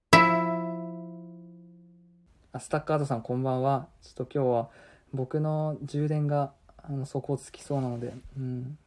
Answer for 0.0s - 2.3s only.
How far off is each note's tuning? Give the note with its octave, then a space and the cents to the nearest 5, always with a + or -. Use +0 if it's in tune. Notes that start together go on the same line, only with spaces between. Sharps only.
F3 +0 E4 +0 E5 +15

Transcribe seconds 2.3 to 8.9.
あ、スタッカードさんこんばんは。ちょっと今日は僕の充電が、あの、底をつきそうなので、うん。